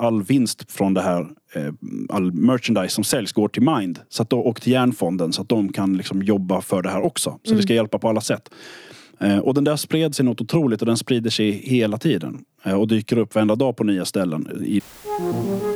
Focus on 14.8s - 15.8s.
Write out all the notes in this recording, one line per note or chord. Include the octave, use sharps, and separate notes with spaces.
G#4
F3
A#2
G3
G#4